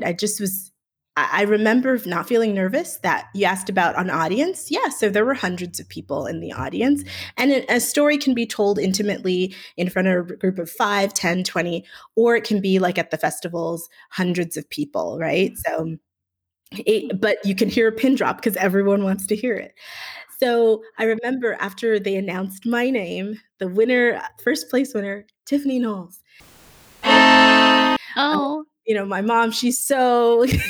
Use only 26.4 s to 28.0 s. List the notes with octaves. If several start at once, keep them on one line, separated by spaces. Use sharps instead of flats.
A3 C4 D#4 A4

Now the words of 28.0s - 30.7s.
oh You know, my mom, she's so